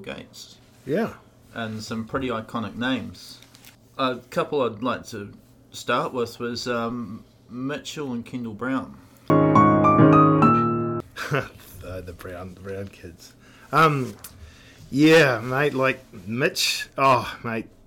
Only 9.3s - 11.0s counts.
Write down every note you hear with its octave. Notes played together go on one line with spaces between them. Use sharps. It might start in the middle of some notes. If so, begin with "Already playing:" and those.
Already playing: G#2 D#3 G#3 C#4 C#6
G#2 C#6
D6
D#3 G#3 C#4
D#6
A#2 E6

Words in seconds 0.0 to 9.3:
gates, Yeah, and some pretty iconic names. A couple I'd like to start with was um, Mitchell and Kendall Brown.